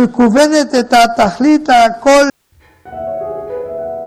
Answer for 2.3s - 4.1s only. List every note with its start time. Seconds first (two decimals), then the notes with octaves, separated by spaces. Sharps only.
2.85 F#5
2.92 E5
3.07 C#5
3.21 G#4
3.35 G#4
3.49 B4
3.64 E5
3.78 F#5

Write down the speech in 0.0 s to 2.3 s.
מכוונת את התכלית הכל